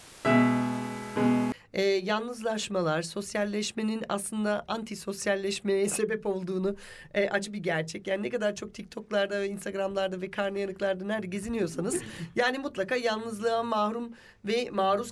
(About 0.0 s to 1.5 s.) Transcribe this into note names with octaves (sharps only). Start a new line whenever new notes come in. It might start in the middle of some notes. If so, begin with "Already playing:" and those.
B2 G#3 E5
B2 G#3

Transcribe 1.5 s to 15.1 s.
e, yalnızlaşmalar, sosyalleşmenin aslında anti sosyalleşmeye sebep olduğunu e, acı bir gerçek. Yani ne kadar çok TikTok'larda ve Instagram'larda ve karnıyarıklarda nerede geziniyorsanız yani mutlaka yalnızlığa mahrum ve maruz